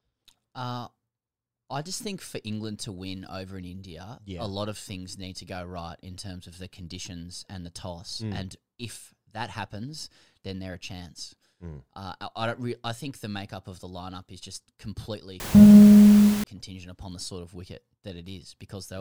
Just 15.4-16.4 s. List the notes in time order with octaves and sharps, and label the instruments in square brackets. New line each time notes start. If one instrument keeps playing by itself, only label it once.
[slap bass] G#3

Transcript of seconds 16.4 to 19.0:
contingent upon the sort of wicket that it is because they Yeah.